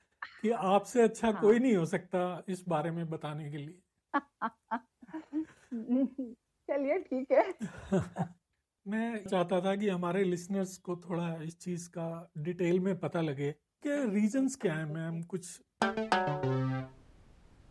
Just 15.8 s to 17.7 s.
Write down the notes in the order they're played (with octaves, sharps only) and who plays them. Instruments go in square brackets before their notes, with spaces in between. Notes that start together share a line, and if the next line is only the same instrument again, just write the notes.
[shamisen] G3 [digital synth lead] A3
[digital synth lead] A3
[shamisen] F#3 [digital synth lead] G3
[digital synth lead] D3
C3